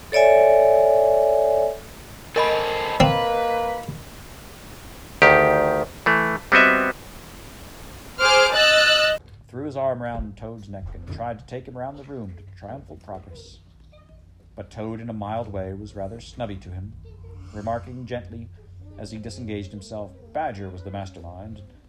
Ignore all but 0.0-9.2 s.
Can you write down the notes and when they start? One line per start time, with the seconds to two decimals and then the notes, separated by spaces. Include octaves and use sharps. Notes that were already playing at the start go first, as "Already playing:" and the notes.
0.12 A4 C#5 D5 E5 G#5
2.36 A4 A#4 C5 D#5 G#5 B5
3.00 A#3 C4 B4
5.22 D2 D#3 G4
6.06 E3 A3
6.52 G3 B3 C4 F#4 D#5 E5
8.21 G#4 C5 D6 F6
8.55 D#5 E6 F#6 A6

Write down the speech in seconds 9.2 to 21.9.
threw his arm round Toad's neck, and tried to take him round the room to triumphal progress. But Toad, in a mild way, was rather snubby to him, remarking gently as he disengaged himself, Badger was the mastermind.